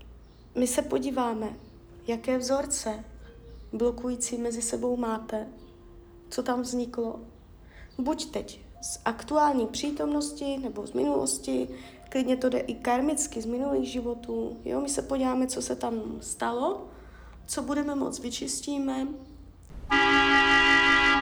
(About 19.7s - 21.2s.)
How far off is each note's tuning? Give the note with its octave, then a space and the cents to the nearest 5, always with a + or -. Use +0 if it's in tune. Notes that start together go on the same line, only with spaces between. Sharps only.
C#4 +0 E4 +0 G4 +25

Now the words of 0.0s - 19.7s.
my se podíváme, jaké vzorce blokující mezi sebou máte, co tam vzniklo. Buď teď z aktuální přítomnosti nebo z minulosti, klidně to jde i karmicky z minulých životů. Jo? My se podíváme, co se tam stalo, co budeme moc vyčistíme